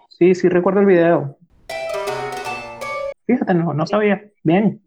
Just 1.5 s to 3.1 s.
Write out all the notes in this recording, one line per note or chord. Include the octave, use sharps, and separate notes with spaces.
E5 G5
G3 D#5
C3 F#4 G#4
B3 F#4
A#2 A5
C#5 D5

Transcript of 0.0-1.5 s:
Sí, sí, recuerdo el video.